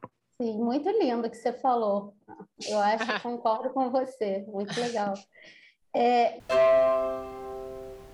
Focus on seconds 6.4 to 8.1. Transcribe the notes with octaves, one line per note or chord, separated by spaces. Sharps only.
C4 G4 C5 E5